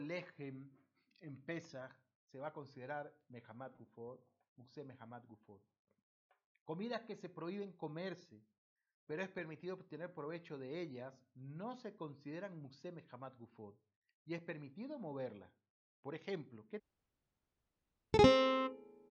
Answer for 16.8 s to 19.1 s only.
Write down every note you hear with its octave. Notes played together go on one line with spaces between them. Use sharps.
A4
G#4
C4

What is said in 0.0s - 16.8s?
lejem en Pesach se va a considerar Mehamad Gufod, Mukse Mehamad Gufod. Comidas que se prohíben comerse pero es permitido obtener provecho de ellas, no se consideran Mukseme Hamad Gufod y es permitido moverlas. Por ejemplo, ¿qué